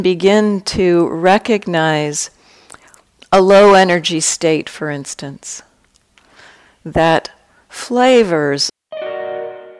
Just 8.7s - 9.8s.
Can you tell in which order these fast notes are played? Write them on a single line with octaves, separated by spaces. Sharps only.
D#5 D5 F#4 A#4